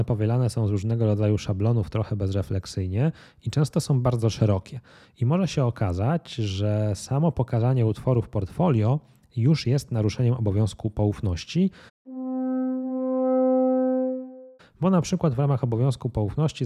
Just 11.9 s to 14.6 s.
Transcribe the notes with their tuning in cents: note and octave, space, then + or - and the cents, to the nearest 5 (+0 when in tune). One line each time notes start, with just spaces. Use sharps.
C4 -25
C4 -25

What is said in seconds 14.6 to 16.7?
bo na przykład w ramach obowiązku poufności